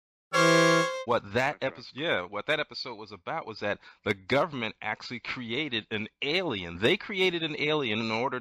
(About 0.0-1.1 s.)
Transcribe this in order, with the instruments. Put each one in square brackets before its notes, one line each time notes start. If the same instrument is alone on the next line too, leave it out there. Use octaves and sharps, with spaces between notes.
[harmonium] E3 [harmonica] G4 C#5 F6 [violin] C5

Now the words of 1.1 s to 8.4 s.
what that episode, yeah, what that episode was about was that the government actually created an alien. They created an alien in order